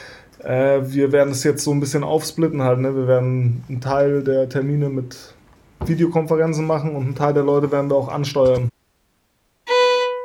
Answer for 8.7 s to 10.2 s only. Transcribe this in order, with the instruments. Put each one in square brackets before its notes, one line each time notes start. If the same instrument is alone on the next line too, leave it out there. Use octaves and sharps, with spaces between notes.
[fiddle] B4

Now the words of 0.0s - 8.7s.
Äh, wir werden es jetzt so ein bisschen aufsplitten halt. Ne? Wir werden einen Teil der Termine mit Videokonferenzen machen und einen Teil der Leute werden wir auch ansteuern.